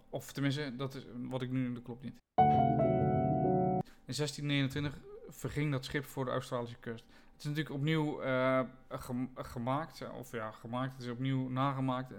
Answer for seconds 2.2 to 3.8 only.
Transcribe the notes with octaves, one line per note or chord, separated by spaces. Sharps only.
D2 F#5
C3 F5
D#3
E5
F#3
D2
C3
D#3
F#3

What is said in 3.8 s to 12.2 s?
In 1629 verging dat schip voor de Australische kust. Het is natuurlijk opnieuw gem gemaakt, of ja, gemaakt, het is opnieuw nagemaakt.